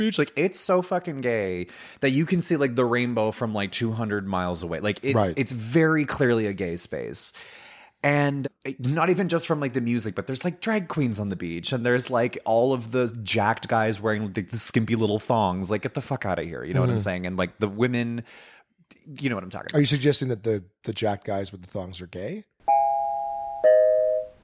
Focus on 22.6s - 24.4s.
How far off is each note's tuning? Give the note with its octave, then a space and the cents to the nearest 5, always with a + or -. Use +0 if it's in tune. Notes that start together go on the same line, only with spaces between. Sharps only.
F5 -45 G#5 -30
C5 -40 D#5 +0